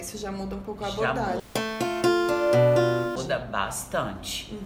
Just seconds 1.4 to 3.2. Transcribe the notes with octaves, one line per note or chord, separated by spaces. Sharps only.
A3
F4
F4
D4
B2
F4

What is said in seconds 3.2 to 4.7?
muda bastante, Uhum.